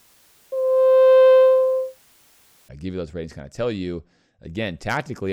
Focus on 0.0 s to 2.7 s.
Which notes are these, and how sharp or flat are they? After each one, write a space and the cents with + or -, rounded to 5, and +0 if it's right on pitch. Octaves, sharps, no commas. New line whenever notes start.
C5 -10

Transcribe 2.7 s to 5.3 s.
I give you those ratings, kind of tell you again tactically.